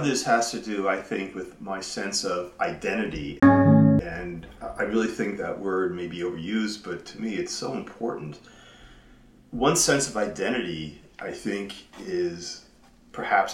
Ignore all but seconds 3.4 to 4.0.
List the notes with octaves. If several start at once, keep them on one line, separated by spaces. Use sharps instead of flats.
G#2 C#4
D#3 A3